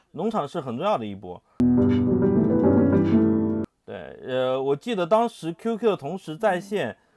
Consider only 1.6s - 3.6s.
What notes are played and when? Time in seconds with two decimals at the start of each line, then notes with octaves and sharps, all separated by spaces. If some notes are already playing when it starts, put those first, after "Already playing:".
Already playing: E2 B2
1.78 G2
2.07 G2 F#3
2.22 G3
2.35 E3 A3
2.50 B3
2.63 G2 C#4
2.77 C#4
2.92 E3 G3
3.12 A3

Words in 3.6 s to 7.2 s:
对，呃，我记得当时 QQ 的同时在线，